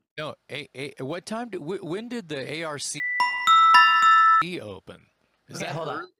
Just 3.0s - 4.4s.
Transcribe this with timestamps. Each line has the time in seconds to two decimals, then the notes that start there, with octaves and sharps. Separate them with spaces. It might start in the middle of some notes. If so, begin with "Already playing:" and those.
Already playing: B6
3.20 B5
3.47 E6
3.74 B5 A6
4.02 E6